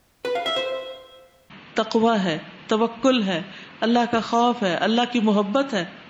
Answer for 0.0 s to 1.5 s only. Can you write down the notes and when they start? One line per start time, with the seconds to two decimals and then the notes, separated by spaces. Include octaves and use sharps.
0.25 B4
0.35 F5
0.46 E5
0.56 C5